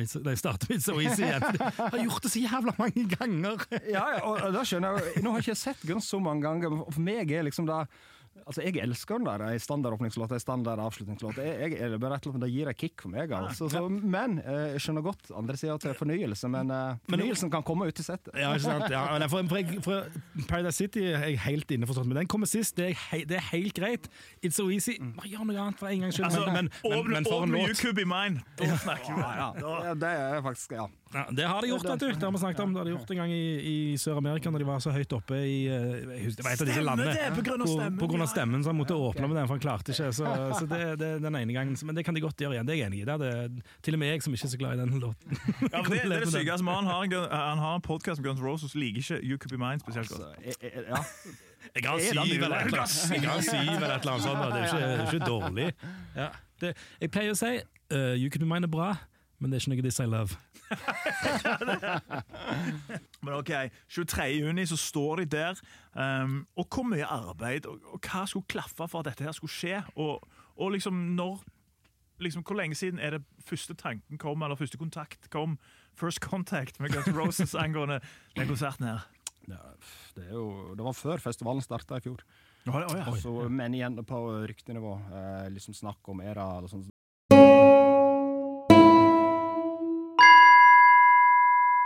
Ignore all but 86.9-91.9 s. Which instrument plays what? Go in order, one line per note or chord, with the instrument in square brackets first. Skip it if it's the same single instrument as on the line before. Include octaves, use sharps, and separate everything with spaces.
[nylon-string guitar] C#4
E4
[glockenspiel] B5 G#6 C7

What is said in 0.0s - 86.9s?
mitt, jeg starter med It's so easy igjen. Jeg har gjort det så jævla mange ganger! Ja, ja, og da skjønner jeg Nå har jeg ikke sett Guns så mange ganger, for meg er liksom det Altså, Jeg elsker den der ei standardåpningslåt, ei standard avslutningslåt. Jeg, jeg, bare rett og slett, Det gir et kick for meg. altså. Så, men eh, jeg skjønner godt andre sida til fornyelse, men eh, fornyelsen kan komme ut i settet. Ja, ikke sant? Ja, for, for, for Paradise City er jeg helt innforstått med. Den kommer sist, det er, det er helt greit. It's so easy. Bare gjør noe annet for en gangs skyld. Altså, men, men, men, men for en låt. Åpne YouTube i Mine. Da snakker vi. Ja, ja. Det er faktisk Ja. Ja, det har de gjort, vet du. Det har vi snakket om. Det har de gjort en gang i, i Sør-Amerika, når de var så høyt oppe i eh, husker, Det var et Stemmer det, på grunn av stemmen, På grunn av stemmen, så han måtte åpne med den, for han klarte ikke. Så, så det, det den ene gangen. Men det kan de godt gjøre igjen, det er jeg enig i. Det er det, til og med jeg som ikke er så glad i den låten. Ja, det, det er det sykeste. men Han har han har en podkast med Guns Roses, liker ikke You Could Be Mine spesielt godt. Altså, jeg, ja. Jeg har syv eller et eller annet. Sånt. Det er ikke, ikke dårlig. Ja. Det, jeg pleier å si uh, You Could Be Mine er bra, men det er ikke noe de I Love. Men ok, 23. juni så står de der, um, og hvor mye arbeid, og, og hva skulle klaffe for at dette her skulle skje, og, og liksom når liksom, Hvor lenge siden er det første tanken kom, eller første kontakt kom, first contact med Guns Roses angående den konserten her? Det, det, er jo, det var før festivalen starta i fjor. Å, å, ja. Så, men igjen på ryktenivå. Eh, liksom snakk om era eller sånt.